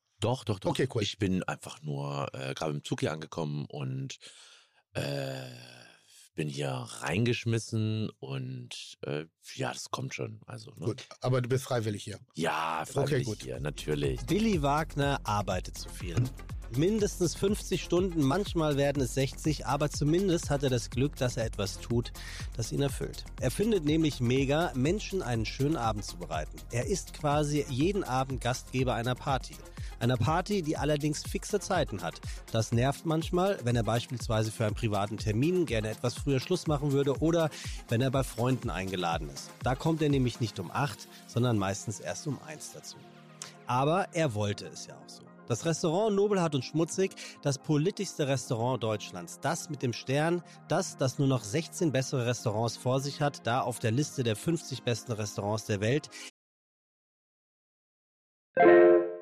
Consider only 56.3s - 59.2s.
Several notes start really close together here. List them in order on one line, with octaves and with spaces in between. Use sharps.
C5 F5 A4 F4 D#5